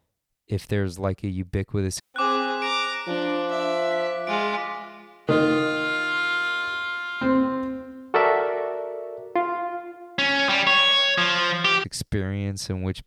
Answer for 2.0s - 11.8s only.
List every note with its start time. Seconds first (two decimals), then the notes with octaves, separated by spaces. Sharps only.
2.16 C4 G#4 D6 F#6
2.62 A#5 D6 D7
3.07 F3 D4
3.51 E5
3.92 B6
4.27 G#3 F4 D7
5.29 D#3 F4
7.21 C4
8.14 F#4 A4 A#4 D5 E5
9.36 F4
10.19 C#4
10.49 G3
10.67 C#5
11.18 F3
11.65 G4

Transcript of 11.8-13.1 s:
experience in which